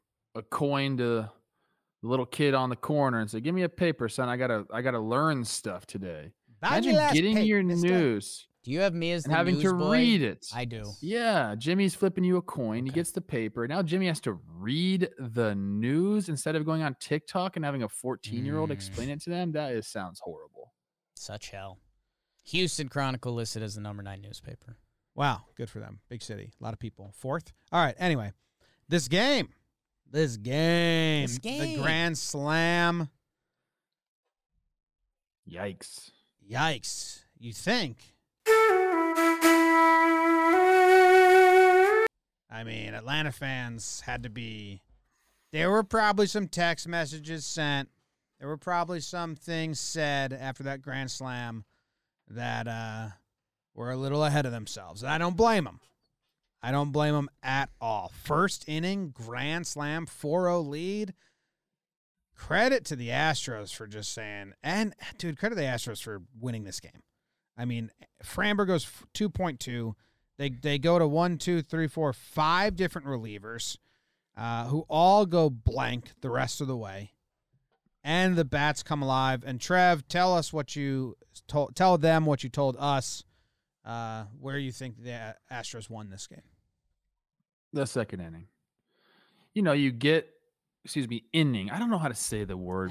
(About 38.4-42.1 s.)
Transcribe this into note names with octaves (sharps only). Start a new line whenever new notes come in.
A4
F#4
E4
E4
E4
F#4
A4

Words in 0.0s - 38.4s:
a coin to the little kid on the corner and say, "Give me a paper, son. I gotta I gotta learn stuff today." Imagine getting your news. Do you have me as and having to boy? read it? I do. Yeah, Jimmy's flipping you a coin. Okay. He gets the paper. Now Jimmy has to read the news instead of going on TikTok and having a 14 year old mm. explain it to them. That is sounds horrible. Such hell. Houston Chronicle listed as the number nine newspaper. Wow, good for them. Big city, a lot of people. Fourth. All right. Anyway, this game, this game, this game. the Grand Slam. Yikes! Yikes! You think?